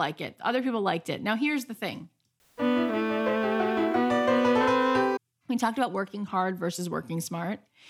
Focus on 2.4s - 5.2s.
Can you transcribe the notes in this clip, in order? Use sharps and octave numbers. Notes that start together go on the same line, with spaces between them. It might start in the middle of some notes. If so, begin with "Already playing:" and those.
B3 D4
E4
A3 E4
D5
C5
G4
F#4
E4
B3 F#4
D5
B3 C5
B4
A4
C4
B4
G4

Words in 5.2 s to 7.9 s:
we talked about working hard versus working smart.